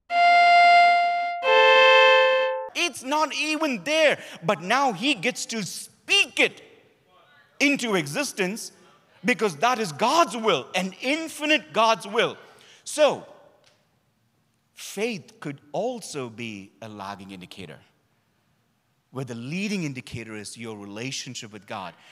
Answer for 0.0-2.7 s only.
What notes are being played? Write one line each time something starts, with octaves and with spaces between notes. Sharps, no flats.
F5
A4 C5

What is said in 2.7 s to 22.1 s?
It's not even there. But now he gets to speak it into existence because that is God's will, an infinite God's will. So, faith could also be a lagging indicator where the leading indicator is your relationship with God,